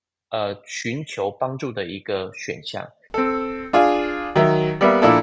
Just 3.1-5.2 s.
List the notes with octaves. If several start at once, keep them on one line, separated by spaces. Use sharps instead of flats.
C4 A4
D4 F4 G#4
D#3 F#3 E5
G3 A#3 B3 D5 E5
A#2 F3 D4 E4 F4 A4